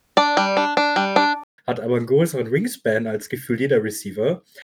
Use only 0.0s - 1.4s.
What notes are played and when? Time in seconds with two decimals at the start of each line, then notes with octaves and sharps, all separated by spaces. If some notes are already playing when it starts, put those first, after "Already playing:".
0.17 D4 D5
0.37 G3
0.57 D4
0.77 D4
0.96 G3
1.16 D4